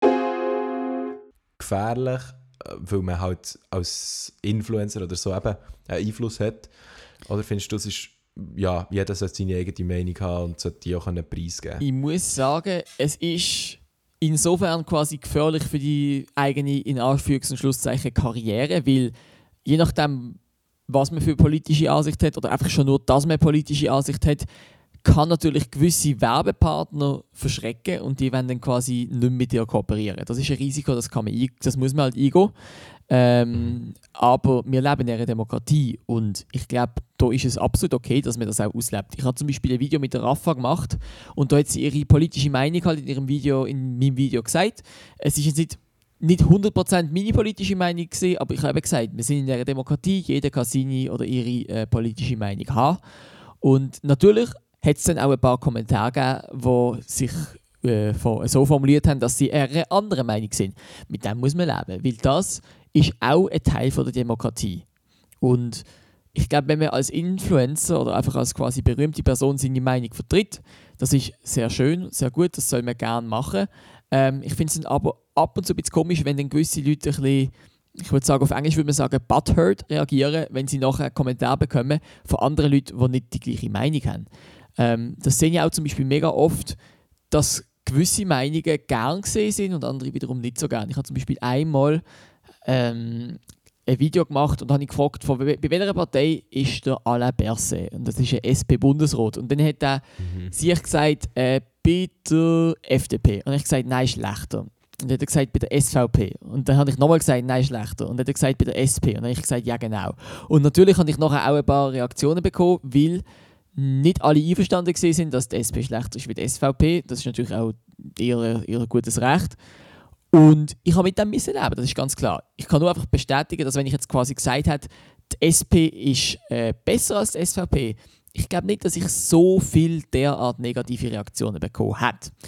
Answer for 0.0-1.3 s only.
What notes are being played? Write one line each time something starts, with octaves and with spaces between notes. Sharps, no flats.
C4 F4 F#4 G#4 C5 G#5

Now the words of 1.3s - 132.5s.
gefährlich, äh, weil man halt als Influencer oder so eben einen Einfluss hat? Oder findest du, es ist, ja, jeder sollte seine eigene Meinung haben und sollte die auch einen Preis geben? Ich muss sagen, es ist insofern quasi gefährlich für die eigene, in Anführungs- und Schlusszeichen, Karriere, weil je nachdem, was man für politische Ansicht hat oder einfach schon nur, dass man politische Ansicht hat, kann natürlich gewisse Werbepartner verschrecken und die werden dann quasi nicht mit dir kooperieren. Das ist ein Risiko, das, kann man das muss man halt eingehen. Ähm, aber wir leben in einer Demokratie und ich glaube, da ist es absolut okay, dass man das auch auslebt. Ich habe zum Beispiel ein Video mit der Rafa gemacht und da hat sie ihre politische Meinung halt in ihrem Video, in meinem Video gesagt. Es ist jetzt nicht, nicht 100% meine politische Meinung gesehen, aber ich habe gesagt, wir sind in einer Demokratie, jeder kann seine oder ihre äh, politische Meinung haben. Und natürlich hat es dann auch ein paar Kommentare gegeben, die sich äh, so formuliert haben, dass sie eher eine andere Meinung sind. Mit dem muss man leben, weil das ist auch ein Teil von der Demokratie. Und ich glaube, wenn man als Influencer oder einfach als quasi berühmte Person seine Meinung vertritt, das ist sehr schön, sehr gut, das soll man gerne machen. Ähm, ich finde es aber ab und zu ein bisschen komisch, wenn dann gewisse Leute ein bisschen, ich würde sagen, auf Englisch würde man sagen, butthurt reagieren, wenn sie nachher einen Kommentar bekommen von anderen Leuten, die nicht die gleiche Meinung haben. Ähm, das sehe ich auch zum Beispiel mega oft, dass gewisse Meinungen gern gesehen sind und andere wiederum nicht so gern. Ich habe zum Beispiel einmal ähm, ein Video gemacht und habe gefragt, von, bei welcher Partei ist der Alain Berset? Und das ist ein SP-Bundesrat. Und dann hat er sich gesagt, äh, bei der FDP. Und ich habe gesagt, nein, schlechter. Und dann hat er gesagt, bei der SVP. Und dann habe ich nochmal gesagt, nein, schlechter. Und dann hat er gesagt, bei der SP. Und dann habe ich gesagt, ja, genau. Und natürlich habe ich nachher auch ein paar Reaktionen bekommen, weil nicht alle einverstanden sind, dass die SP schlechter ist wie die SVP. Das ist natürlich auch ihr, ihr gutes Recht. Und ich habe mit dem müssen leben, das ist ganz klar. Ich kann nur einfach bestätigen, dass wenn ich jetzt quasi gesagt hätte, die SP ist äh, besser als die SVP, ich glaube nicht, dass ich so viel derart negative Reaktionen bekommen hätte.